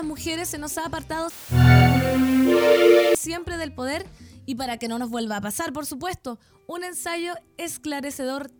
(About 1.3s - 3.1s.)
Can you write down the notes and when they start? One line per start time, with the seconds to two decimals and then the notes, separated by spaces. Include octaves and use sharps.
1.48 E2 B2 F#5 F6 A6 C#7
1.89 C4
2.43 F4 A4 A#4 D5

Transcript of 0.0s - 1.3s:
mujeres se nos ha apartado